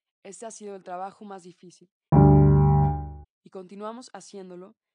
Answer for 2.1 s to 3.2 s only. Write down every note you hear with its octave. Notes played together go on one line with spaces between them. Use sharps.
D2 G2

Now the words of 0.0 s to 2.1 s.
Este ha sido el trabajo más difícil,